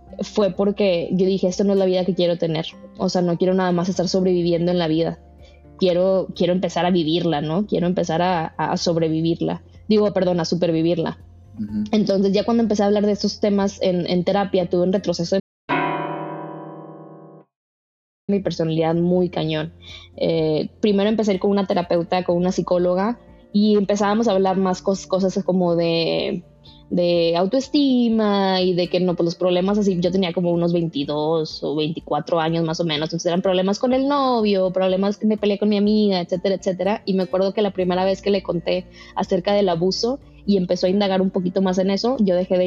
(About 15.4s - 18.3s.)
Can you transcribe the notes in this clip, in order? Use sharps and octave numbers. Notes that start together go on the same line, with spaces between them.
D#3 E3 G3 C#4 F4 F#4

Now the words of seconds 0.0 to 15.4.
fue porque yo dije, esto no es la vida que quiero tener. O sea, no quiero nada más estar sobreviviendo en la vida. Quiero, quiero empezar a vivirla, ¿no? Quiero empezar a, a sobrevivirla. Digo, perdón, a supervivirla. Entonces ya cuando empecé a hablar de estos temas en, terapia, tuve un retroceso de